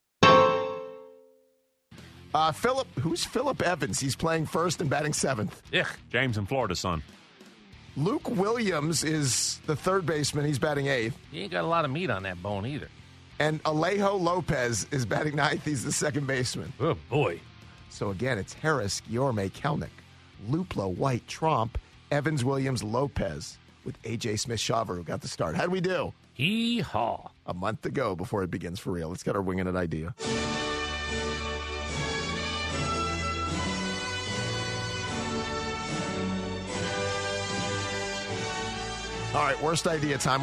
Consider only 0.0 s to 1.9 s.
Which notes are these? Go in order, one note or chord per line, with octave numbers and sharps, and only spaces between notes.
C4 A4 C5 C#5 A5 A#5